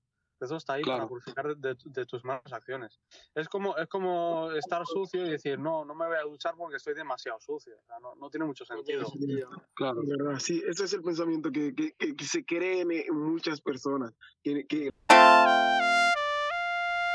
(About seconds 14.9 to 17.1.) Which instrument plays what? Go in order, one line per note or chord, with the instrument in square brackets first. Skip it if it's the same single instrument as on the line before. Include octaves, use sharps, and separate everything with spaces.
[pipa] A3 C4 F4 [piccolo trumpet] A5
[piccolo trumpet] G5
F5
D5
F5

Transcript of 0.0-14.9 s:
Eso está ahí para purificar de, tus malas acciones. Es como, es como estar sucio y decir, no, no me voy a duchar porque estoy demasiado sucio. no, no, tiene mucho sentido. Claro. Sí, ese es el pensamiento que, que, que, se cree en muchas personas, que, que,